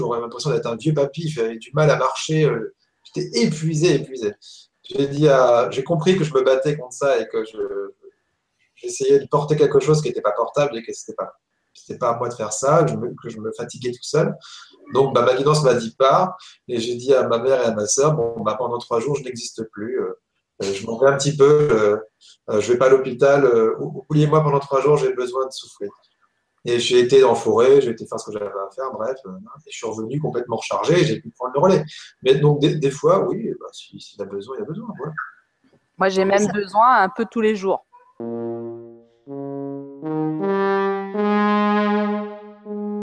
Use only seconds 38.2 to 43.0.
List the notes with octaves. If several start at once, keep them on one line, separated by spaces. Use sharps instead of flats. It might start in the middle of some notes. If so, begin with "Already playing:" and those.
Already playing: A#2
C#3
D#3
G3
G#3
G#3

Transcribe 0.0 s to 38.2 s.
J'aurais l'impression d'être un vieux papy. J'avais du mal à marcher. Euh, j'étais épuisé, épuisé. J'ai dit à... j'ai compris que je me battais contre ça et que je, j'essayais de porter quelque chose qui n'était pas portable et que c'était pas, c'était pas à moi de faire ça, que je me, que je me fatiguais tout seul. Donc, bah, ma guidance m'a dit pas, et j'ai dit à ma mère et à ma soeur, bon, bah, pendant trois jours, je n'existe plus. Euh, euh, je m'en vais un petit peu, euh, je vais pas à l'hôpital, oubliez-moi pendant trois jours, j'ai besoin de souffler. Et j'ai été dans la forêt, j'ai été faire ce que j'avais à faire, bref, et je suis revenu complètement rechargé, j'ai pu prendre le relais. Mais donc, des, fois, oui, bah, s'il si a besoin, il y a besoin. Moi, j'ai même besoin un peu tous les jours.